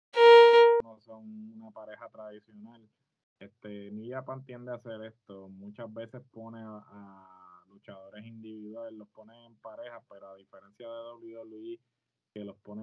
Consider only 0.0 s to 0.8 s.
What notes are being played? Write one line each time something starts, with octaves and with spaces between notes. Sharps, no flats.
A#4